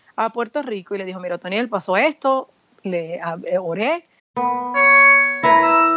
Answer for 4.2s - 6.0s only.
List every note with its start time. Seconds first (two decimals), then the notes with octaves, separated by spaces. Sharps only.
4.36 B3
4.75 C#5
5.43 E4 B4 A#5
5.63 E6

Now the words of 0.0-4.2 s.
a Puerto Rico y le dijo, mira, Otoniel, pasó esto, le oré,